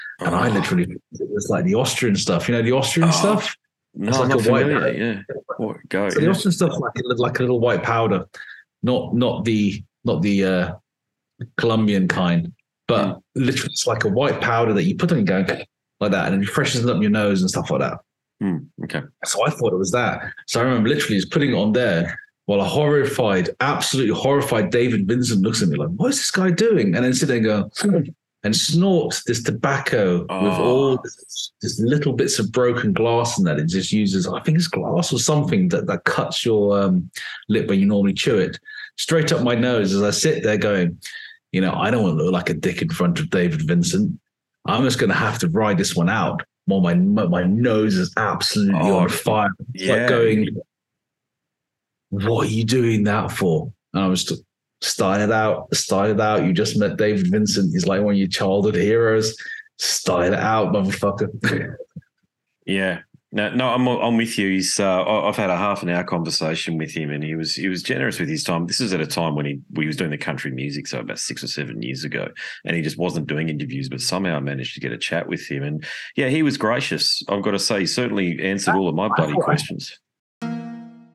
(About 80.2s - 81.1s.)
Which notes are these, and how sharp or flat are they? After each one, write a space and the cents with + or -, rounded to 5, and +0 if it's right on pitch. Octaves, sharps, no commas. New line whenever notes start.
E3 +0 A#3 +0